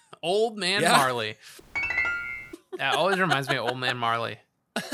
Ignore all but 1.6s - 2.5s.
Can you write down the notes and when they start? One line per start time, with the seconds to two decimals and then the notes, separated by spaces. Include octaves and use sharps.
1.75 C#7
1.83 E7
1.90 B6
1.98 C7
2.05 F6